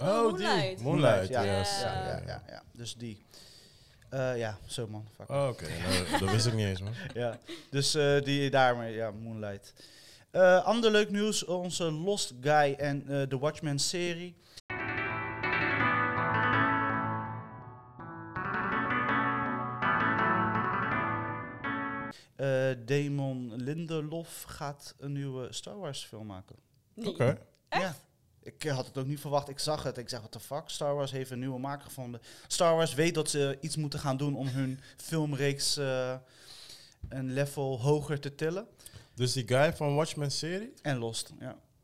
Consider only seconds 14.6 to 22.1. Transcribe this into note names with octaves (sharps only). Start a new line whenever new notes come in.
A2 E3 D4 F#4
E4 G4
D4 F#4
E4 G4
A2 E3
A2 E3 D4 F#4
E4 G4
D4 F#4
C#4 E4
A2 E3 B3 D4
A2 E3
A3
B3
A2 E3 A3 C#4
A2 E3
B2
B2
A2 E3
B2 F#3
G3
F#3 A3
G3
B2 A3 C#4
B3 D4
B2 A3 C#4
B2
A2 E3 G3 B3
A3 C#4
A2 E3 F#3 A3
B2 F#3 A3
F#3
G3 B3
A3 C#4
A2 E3 B3 D4
B2
B2 A3 C#4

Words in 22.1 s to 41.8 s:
Eh Damon Lindelof gaat een nieuwe Star Wars film maken. Oké. Ja. Ik had het ook niet verwacht. Ik zag het. Ik zeg, wat de fuck? Star Wars heeft een nieuwe maker gevonden. Star Wars weet dat ze iets moeten gaan doen om hun filmreeks eh, een level hoger te tillen. Dus die guy van Watchmen serie En Lost, ja.